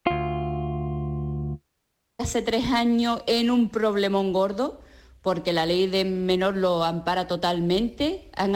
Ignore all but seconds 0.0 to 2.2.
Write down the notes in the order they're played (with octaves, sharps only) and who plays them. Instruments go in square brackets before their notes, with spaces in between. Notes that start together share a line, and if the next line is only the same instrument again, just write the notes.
[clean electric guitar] D2 F4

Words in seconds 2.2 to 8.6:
hace tres años en un problemón gordo, porque la ley de menor lo ampara totalmente, han